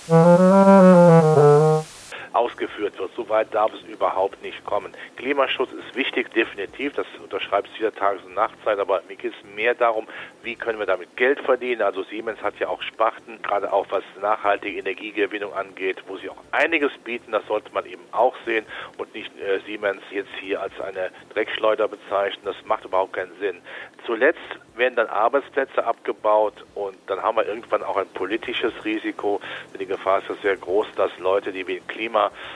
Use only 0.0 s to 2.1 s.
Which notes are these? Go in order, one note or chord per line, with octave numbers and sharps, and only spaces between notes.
E3
F3
F#3
G3
G3
F#3
F3
E3
D#3
C#3
D3
D#3